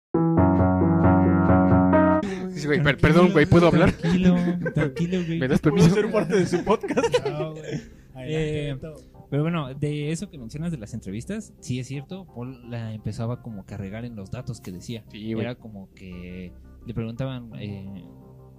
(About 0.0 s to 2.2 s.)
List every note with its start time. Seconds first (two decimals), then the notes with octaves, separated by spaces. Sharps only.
0.14 E3
0.37 F#2
0.59 F#2
0.81 E3
1.04 F#2
1.26 E3
1.49 F#2
1.71 F#2
1.93 D#4